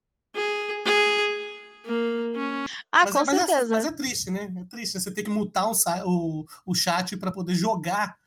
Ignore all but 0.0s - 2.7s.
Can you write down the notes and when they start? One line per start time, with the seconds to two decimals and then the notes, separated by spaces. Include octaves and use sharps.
0.35 G#4
0.85 G#4
1.85 A#3
2.35 C#4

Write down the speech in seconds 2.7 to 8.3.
Ah, mas, com é, mas certeza. É, mas é triste, né? É triste. Você ter que mutar o, o, o chat para poder jogar.